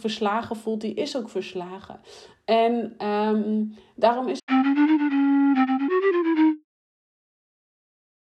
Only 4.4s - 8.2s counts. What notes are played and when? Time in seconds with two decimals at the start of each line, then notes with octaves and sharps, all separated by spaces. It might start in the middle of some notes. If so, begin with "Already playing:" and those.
4.49 C4
4.64 C#4
4.75 D4
4.87 D#4
4.98 D4
5.10 C#4
5.55 C4
5.67 C4
5.79 C#4
5.89 F#4
6.01 G4
6.12 F4
6.24 E4
6.36 D#4